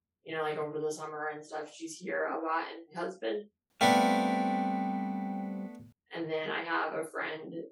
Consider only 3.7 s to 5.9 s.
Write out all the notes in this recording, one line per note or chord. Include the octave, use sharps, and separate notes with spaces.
G3 A3 B3 C4 D4 F5 G5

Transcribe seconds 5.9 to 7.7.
And then I have a friend